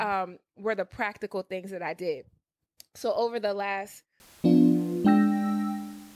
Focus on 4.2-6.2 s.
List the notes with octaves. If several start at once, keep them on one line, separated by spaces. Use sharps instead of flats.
F3 B3 D4 F4
G#3 D4 G5 E6 A#6